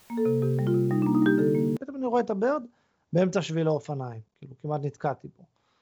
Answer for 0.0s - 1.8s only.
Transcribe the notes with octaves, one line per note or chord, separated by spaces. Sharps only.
A#3
A4
C3
C3 G4
G3
F4
C3
G3 D#4
A#3 D4
D#4
G3 G4
D3 A4
A#3